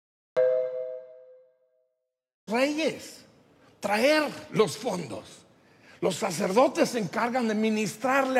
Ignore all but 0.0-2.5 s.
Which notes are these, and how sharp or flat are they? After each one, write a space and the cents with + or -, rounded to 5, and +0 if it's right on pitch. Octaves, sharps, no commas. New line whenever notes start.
C5 -40 D#5 +35